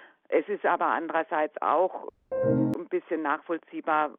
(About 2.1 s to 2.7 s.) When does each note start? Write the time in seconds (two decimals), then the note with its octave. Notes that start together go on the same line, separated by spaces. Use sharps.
2.32 C5
2.42 C3 D#3 A3 C4 D#4 A#4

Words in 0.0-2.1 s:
Es ist aber andererseits auch